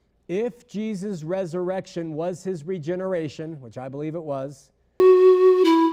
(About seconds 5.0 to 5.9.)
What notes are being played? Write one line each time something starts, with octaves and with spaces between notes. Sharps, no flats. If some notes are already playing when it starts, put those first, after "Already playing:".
Already playing: F#4
E4